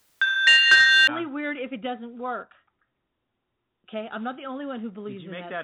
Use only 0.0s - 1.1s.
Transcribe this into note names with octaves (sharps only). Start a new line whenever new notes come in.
G6
A#6 F7
G6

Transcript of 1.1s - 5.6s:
only weird if it doesn't work. Okay, I'm not the only one who believes Did you make that.